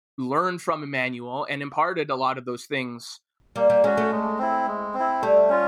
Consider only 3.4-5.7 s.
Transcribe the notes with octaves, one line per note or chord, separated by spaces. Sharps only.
G3 A#3
G3
G#3 C#4 F#4
A3
G#3
C4 E4
G#3
C4
E4
G3 A3
C#4 F4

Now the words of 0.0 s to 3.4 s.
learned from Emanuel and imparted a lot of those things